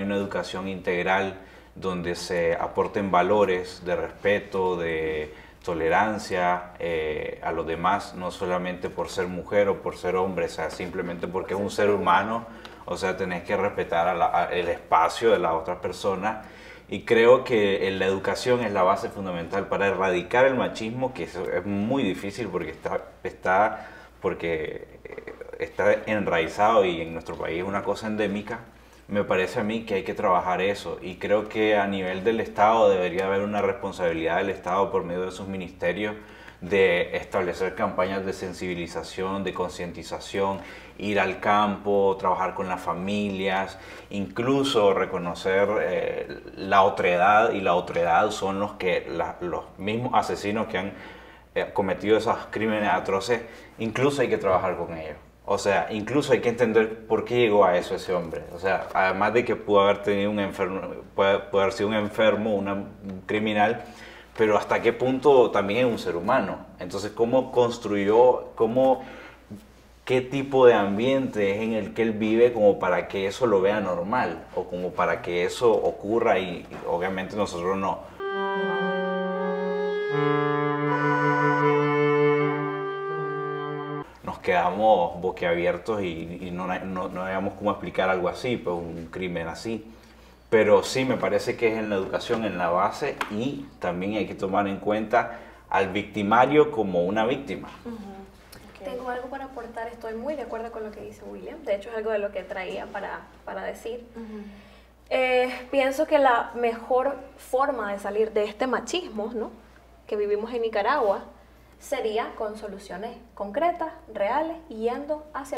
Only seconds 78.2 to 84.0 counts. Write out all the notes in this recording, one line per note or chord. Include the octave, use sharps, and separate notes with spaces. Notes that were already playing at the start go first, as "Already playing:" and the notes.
Already playing: G4
G3
F#3
F3
F#3
G#4
D3
B4
A4
G4
D#3
D3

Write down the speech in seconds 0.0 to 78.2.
una educación integral donde se aporten valores de respeto, de tolerancia eh, a los demás, no solamente por ser mujer o por ser hombre, simplemente porque es un ser humano, o sea, tenés que respetar el espacio de la otra persona. Y creo que la educación es la base fundamental para erradicar el machismo, que es, muy difícil porque está, está, porque eh, está enraizado y en nuestro país es una cosa endémica me parece a mí que hay que trabajar eso y creo que a nivel del Estado debería haber una responsabilidad del Estado por medio de sus ministerios de establecer campañas de sensibilización, de concientización, ir al campo, trabajar con las familias, incluso reconocer eh, la otredad y la otredad son los que los mismos asesinos que han eh, cometido esos crímenes atroces, incluso hay que trabajar con ellos. O sea, incluso hay que entender por qué llegó a eso ese hombre. O sea, además de que pudo haber tenido un enfermo, puede, haber sido un enfermo, un criminal, pero hasta qué punto también es un ser humano. Entonces, ¿cómo construyó, cómo, qué tipo de ambiente es en el que él vive como para que eso lo vea normal o como para que eso ocurra y, obviamente nosotros no,